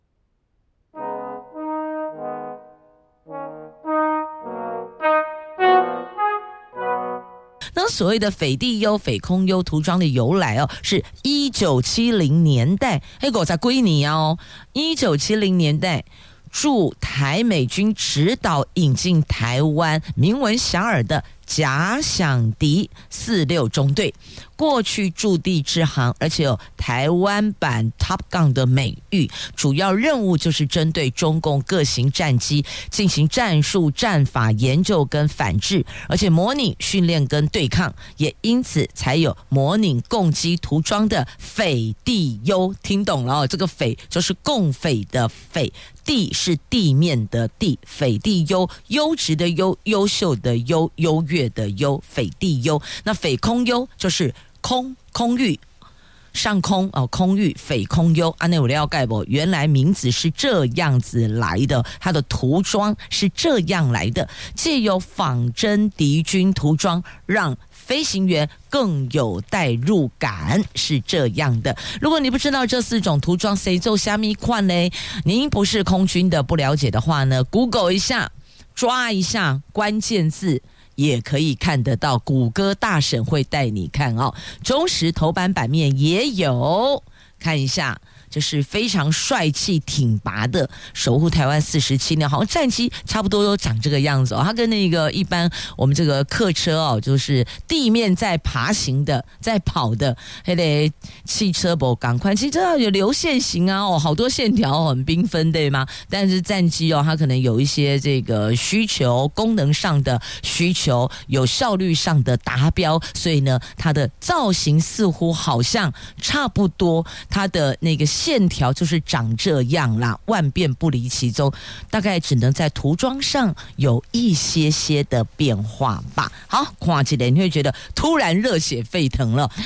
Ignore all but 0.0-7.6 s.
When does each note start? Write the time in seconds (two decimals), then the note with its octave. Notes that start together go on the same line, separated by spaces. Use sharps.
0.96 C#3 G#3 B3 D#4
1.54 D#4
2.12 D#3 G#3 B3
3.27 D#3 A#3 C#4
3.86 D#4
4.44 B2 F#3 A#3
5.02 D#4
5.59 A#2 F3 B3 F#4
6.17 G#4
6.75 B2 F#3 B3 B4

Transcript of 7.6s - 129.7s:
那所谓的斐地优、斐空优涂装的由来哦，是一九七零年代，哎，我在归你哦，一九七零年代。驻台美军指导引进台湾，名闻遐迩的假想敌四六中队，过去驻地支航，而且有台湾版 Top Gun 的美誉。主要任务就是针对中共各型战机进行战术战法研究跟反制，而且模拟训练跟对抗，也因此才有模拟共机涂装的斐地优。听懂了哦，这个斐就是共匪的匪。地是地面的地，斐地优，优质的优，优秀的优，优越月的优，斐地优。那斐空优就是空空域，上空哦，空域斐空优。安内我要盖博，原来名字是这样子来的，它的涂装是这样来的，借由仿真敌军涂装，让。飞行员更有代入感，是这样的。如果你不知道这四种涂装谁做虾米款呢？您不是空军的，不了解的话呢，Google 一下，抓一下关键字，也可以看得到。谷歌大神会带你看哦。中时头版版面也有，看一下。就是非常帅气挺拔的守护台湾四十七年，好像战机差不多都长这个样子哦。它跟那个一般我们这个客车哦，就是地面在爬行的，在跑的，还得汽车不赶快，其实这有流线型啊，哦，好多线条很缤纷，对吗？但是战机哦，它可能有一些这个需求，功能上的需求，有效率上的达标，所以呢，它的造型似乎好像差不多，它的那个。线条就是长这样啦，万变不离其宗，大概只能在涂装上有一些些的变化吧。好，跨起来你会觉得突然热血沸腾了。